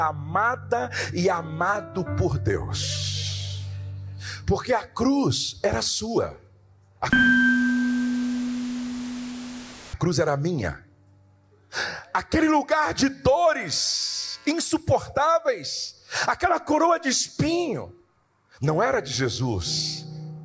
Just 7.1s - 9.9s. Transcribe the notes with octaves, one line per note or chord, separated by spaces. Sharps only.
B3 G6